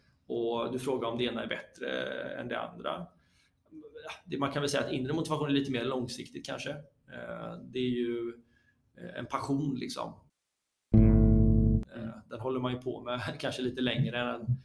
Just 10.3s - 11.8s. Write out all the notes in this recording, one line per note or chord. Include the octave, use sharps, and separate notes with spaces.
G1 A2